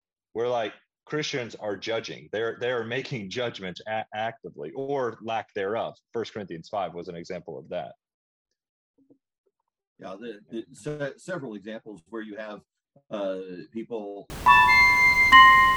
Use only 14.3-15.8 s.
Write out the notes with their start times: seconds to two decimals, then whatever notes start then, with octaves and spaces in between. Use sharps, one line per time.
14.46 A5 B5 C#6
14.68 C7
15.32 C6 A#6 F#7